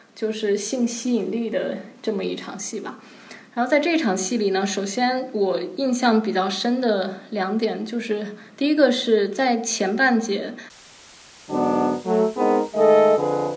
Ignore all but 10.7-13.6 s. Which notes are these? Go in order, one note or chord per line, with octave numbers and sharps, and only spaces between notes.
G#2 D3 F#3 B3 D4 D5
F#3 A3
G#3 B3 C4 D#4 G#4 A#4
D#3 G#3 A3 A4 D#5
F2 D3 G#4 B4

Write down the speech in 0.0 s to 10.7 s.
就是性吸引力的这么一场戏吧，然后在这场戏里呢，首先我印象比较深的两点就是，第一个是在前半节